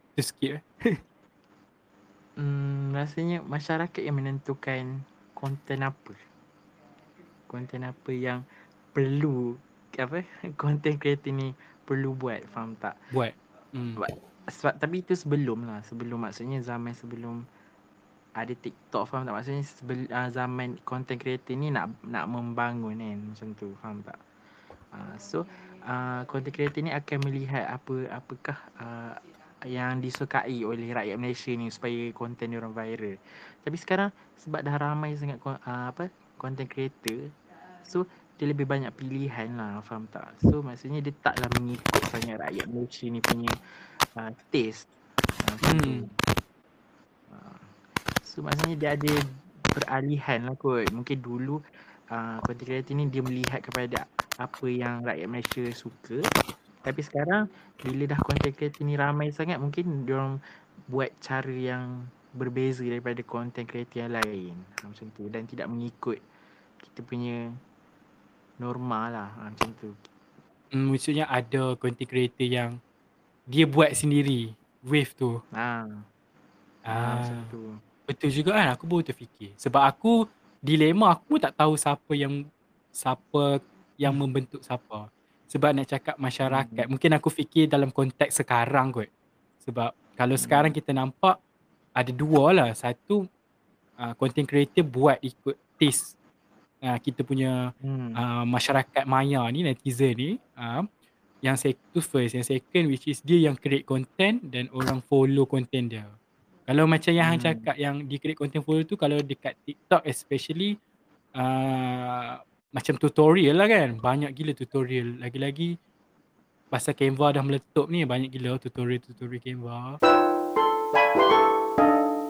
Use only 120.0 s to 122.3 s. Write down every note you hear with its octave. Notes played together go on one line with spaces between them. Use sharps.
D#4 F4 B4 C#5 G5 E6
A4 C6
A4 D5 F5 G#5 B5 C#6
E4 G4 B4 C6
A4 C#6
D4 D#4 A4 D#5 F5 G#5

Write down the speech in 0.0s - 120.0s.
Tu skip eh. hmm, rasanya masyarakat yang menentukan konten apa. Konten apa yang perlu apa konten kreatif ni perlu buat faham tak buat hmm. sebab tapi itu sebelum lah sebelum maksudnya zaman sebelum ada TikTok faham tak maksudnya sebel, uh, zaman content creator ni nak nak membangun kan macam tu faham tak uh, so uh, content creator ni akan melihat apa apakah uh, yang disukai oleh rakyat Malaysia ni supaya konten dia orang viral tapi sekarang sebab dah ramai sangat uh, apa content creator so dia lebih banyak pilihan lah faham tak so maksudnya dia taklah mengikut sangat rakyat Malaysia ni punya uh, taste uh, hmm. So maksudnya dia ada peralihan lah kot. Mungkin dulu uh, content creator ni dia melihat kepada apa yang rakyat Malaysia suka. Tapi sekarang bila dah content creator ni ramai sangat mungkin dia orang buat cara yang berbeza daripada content creator yang lain. Ha, macam tu dan tidak mengikut kita punya norma lah ha, macam tu. Hmm, maksudnya ada content creator yang dia buat sendiri wave tu. Ha. Ha, ha macam tu. Betul juga kan aku baru terfikir. Sebab aku dilema aku pun tak tahu siapa yang siapa yang membentuk siapa. Sebab nak cakap masyarakat, hmm. mungkin aku fikir dalam konteks sekarang kot. Sebab kalau hmm. sekarang kita nampak ada dua lah. Satu uh, content creator buat ikut taste uh, kita punya hmm. uh, masyarakat maya ni, netizen ni. Uh, yang second first, yang second which is dia yang create content dan orang follow content dia. Kalau macam yang hmm. Hang cakap yang di create content follow tu kalau dekat TikTok especially uh, macam tutorial lah kan. Banyak gila tutorial. Lagi-lagi pasal Canva dah meletup ni banyak gila tutorial-tutorial Canva.